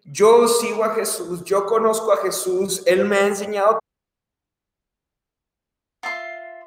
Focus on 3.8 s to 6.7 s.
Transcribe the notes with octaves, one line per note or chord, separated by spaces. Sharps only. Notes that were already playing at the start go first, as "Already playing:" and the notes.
F4 E5 C6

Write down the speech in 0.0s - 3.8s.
yo sigo a Jesús, yo conozco a Jesús, Él me ha enseñado